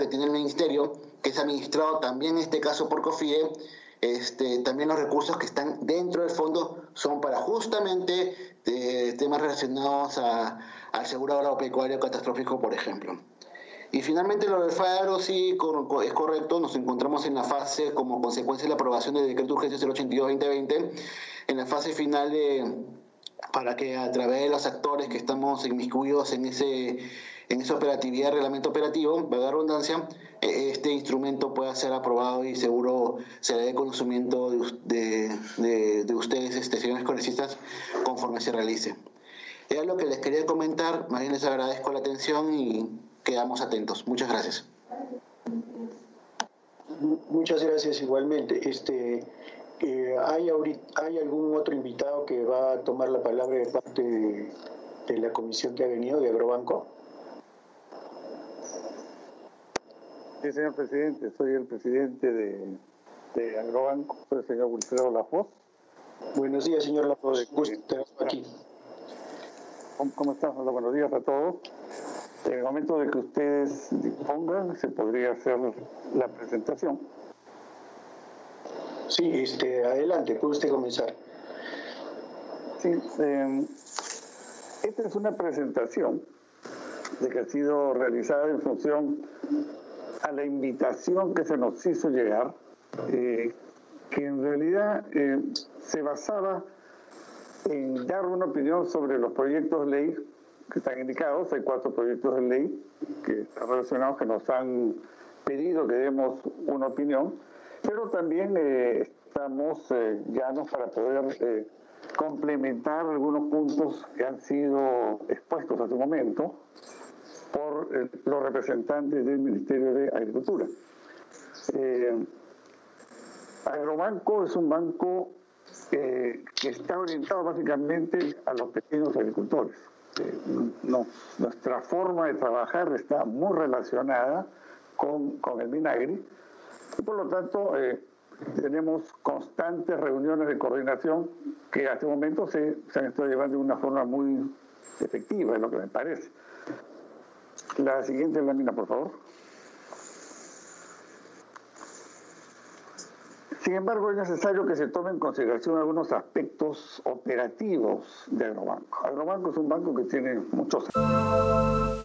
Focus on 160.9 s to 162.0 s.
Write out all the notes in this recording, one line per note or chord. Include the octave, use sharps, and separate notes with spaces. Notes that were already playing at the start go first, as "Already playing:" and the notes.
G1 A3 C5 E6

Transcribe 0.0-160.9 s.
que tiene el ministerio, que es administrado también en este caso por COFIE, este, también los recursos que están dentro del fondo son para justamente eh, temas relacionados a, al seguro agropecuario catastrófico, por ejemplo. Y finalmente lo del FARO sí es correcto, nos encontramos en la fase como consecuencia de la aprobación del decreto de urgencia 082-2020, en la fase final de, para que a través de los actores que estamos inmiscuidos en ese en esa operatividad, reglamento operativo, la redundancia, e, este instrumento pueda ser aprobado y seguro será de conocimiento de, de, de, ustedes, este, señores congresistas, conforme se realice. Era lo que les quería comentar, más bien les agradezco la atención y quedamos atentos. Muchas gracias. Muchas gracias igualmente. Este, eh, ¿hay, ¿Hay algún otro invitado que va a tomar la palabra de parte de, la comisión que ha venido de Agrobanco? Sí, señor presidente, soy el presidente de, de Agrobanco, soy el señor Wilfredo Lafoz. Buenos días, señor Lafoz. Gusto aquí. ¿Cómo, ¿Cómo están? buenos días a todos. En el momento de que ustedes dispongan, se podría hacer la presentación. Sí, este, adelante, puede usted comenzar. Sí, eh, esta es una presentación de que ha sido realizada en función a la invitación que se nos hizo llegar, eh, que en realidad eh, se basaba en dar una opinión sobre los proyectos de ley que están indicados. Hay cuatro proyectos de ley que están relacionados, que nos han pedido que demos una opinión, pero también eh, estamos eh, llanos para poder eh, complementar algunos puntos que han sido expuestos hace un momento por los representantes del Ministerio de Agricultura. Agrobanco es un banco que está orientado básicamente a los pequeños agricultores. Eh, no, nuestra forma de trabajar está muy relacionada con, con el Minagri y por lo tanto eh, tenemos constantes reuniones de coordinación que hasta el momento se, se han estado llevando de una forma muy efectiva, es lo que me parece. La siguiente lámina, por favor. Sin embargo, es necesario que se tomen en consideración algunos aspectos operativos de Agrobanco. Agrobanco es un banco que tiene muchos